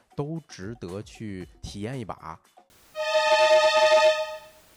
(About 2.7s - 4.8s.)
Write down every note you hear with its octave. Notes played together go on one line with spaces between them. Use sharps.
D#5 A5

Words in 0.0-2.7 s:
都值得去体验一把。